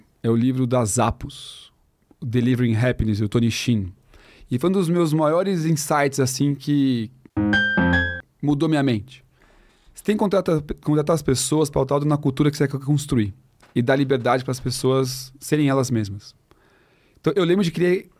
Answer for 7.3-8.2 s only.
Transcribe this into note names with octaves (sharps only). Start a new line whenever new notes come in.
G#2
G6
F2
G#6